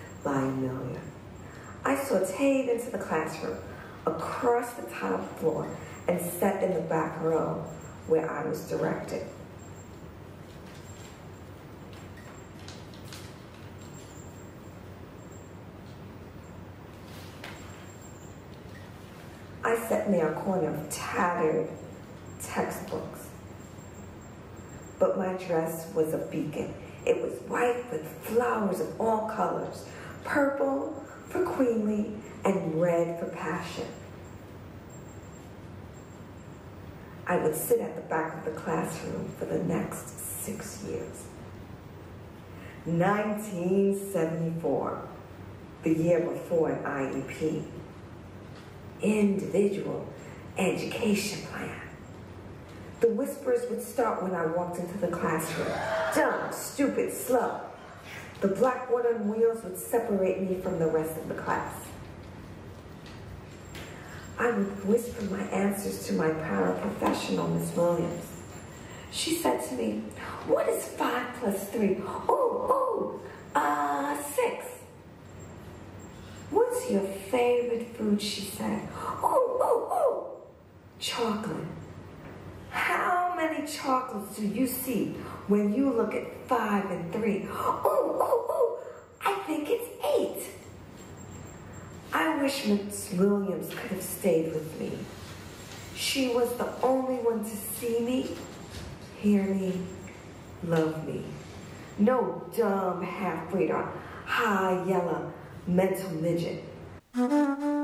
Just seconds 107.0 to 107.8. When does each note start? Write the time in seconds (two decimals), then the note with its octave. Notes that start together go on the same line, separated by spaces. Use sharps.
107.15 B3
107.29 D4
107.44 C#4
107.59 D4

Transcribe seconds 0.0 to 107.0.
by Amelia. I sauteed into the classroom across the top floor and sat in the back row where I was directed. I sat near a corner of tattered textbooks. But my dress was a beacon. It was white with flowers of all colors, purple for queenly and red for passion. I would sit at the back of the classroom for the next six years. 1974, the year before an IEP. Individual education plan. The whispers would start when I walked into the classroom. Dumb, stupid, slow. The black wooden wheels would separate me from the rest of the class. I would whisper my answers to my paraprofessional, Miss Williams. She said to me, what is five plus three? Oh, oh, uh, six. What's your favorite food, she said. Oh, oh, oh, chocolate. How many chocolates do you see when you look at five and three? Oh, oh, oh, I think it's eight. I wish Miss Williams could have stayed with me. She was the only one to see me, hear me, love me. No dumb half-breed or high yellow mental midget.